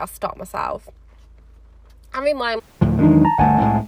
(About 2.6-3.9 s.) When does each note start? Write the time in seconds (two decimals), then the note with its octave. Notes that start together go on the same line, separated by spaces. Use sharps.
2.81 D2 A2 F3
2.99 E2 D#3 F#3 G#3 D4 D#4
3.25 A5 A#5
3.38 G1 D2 A3 F#5 G#5 A5
3.60 C2 A2 G#3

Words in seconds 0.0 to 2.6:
stop myself and remind